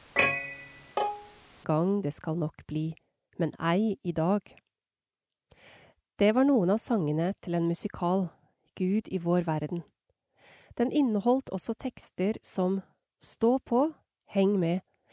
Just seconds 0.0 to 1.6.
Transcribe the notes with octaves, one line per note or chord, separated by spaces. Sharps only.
C#3 C#5 B6 C#7 D#7
G#4 G#5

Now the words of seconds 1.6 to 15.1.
gang det skal nok bli, men ei i dag. Det var noen av sangene til en musikal, Gud i vår verden. Den inneholdt også tekster som Stå på, heng med,